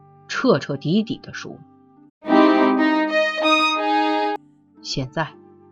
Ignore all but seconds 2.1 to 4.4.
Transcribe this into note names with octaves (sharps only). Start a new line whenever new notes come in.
G#3 C4 D#4 E4 G4
D#4
D#5
D#4 D#6
D#4 G#4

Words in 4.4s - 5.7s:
现在，